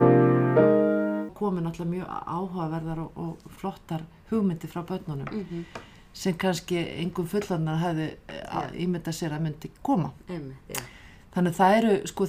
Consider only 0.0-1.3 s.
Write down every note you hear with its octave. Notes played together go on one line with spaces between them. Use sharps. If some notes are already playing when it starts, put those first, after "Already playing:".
Already playing: C3 F3 A#3 D4
G#3 D#4 A#4